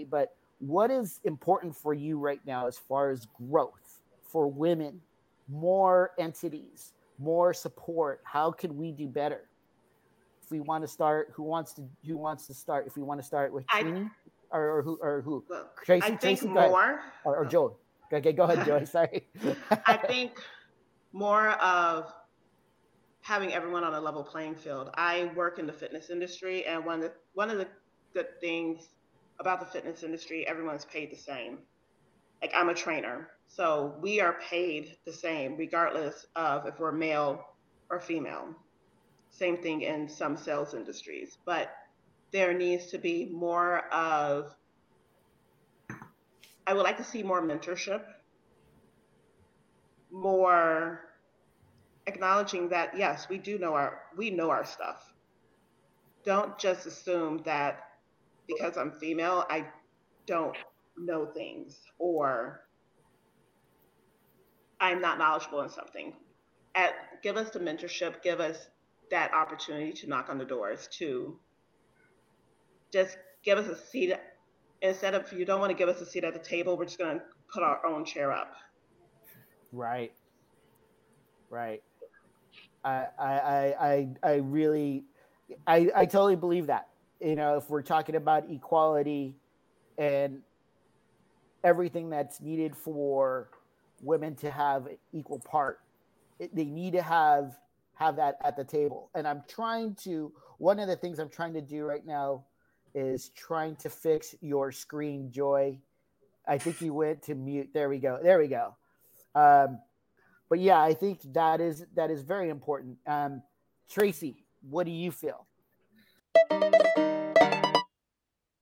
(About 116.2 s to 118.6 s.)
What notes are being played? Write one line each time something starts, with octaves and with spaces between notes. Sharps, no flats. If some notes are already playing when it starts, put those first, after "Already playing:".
E5
G3 D#4 D#5
D#5
E5
D#5
E5
D#3 G3 D#4
E5
D#3 G3 D#4 F#5
A5
B5
B5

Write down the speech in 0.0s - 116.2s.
But what is important for you right now as far as growth for women, more entities, more support? How can we do better? If we want to start, who wants to who wants to start? If we want to start with Trini or, or who or who? Tracy, I think Tracy, more. Or, or Joe. Okay, go ahead, Joey. Sorry. I think more of having everyone on a level playing field. I work in the fitness industry, and one of the, one of the good things about the fitness industry, everyone's paid the same. Like I'm a trainer, so we are paid the same regardless of if we're male or female. Same thing in some sales industries, but there needs to be more of, I would like to see more mentorship, more acknowledging that yes, we do know our we know our stuff. Don't just assume that because I'm female, I don't know things or I'm not knowledgeable in something. At, give us the mentorship, give us that opportunity to knock on the doors, to just give us a seat. Instead of you don't want to give us a seat at the table, we're just going to put our own chair up. Right. Right. I I I I really I I totally believe that. You know, if we're talking about equality and everything that's needed for women to have equal part, it, they need to have have that at the table. And I'm trying to one of the things I'm trying to do right now is trying to fix your screen, Joy. I think you went to mute. There we go. There we go. Um, but yeah, I think that is that is very important. Um, Tracy, what do you feel?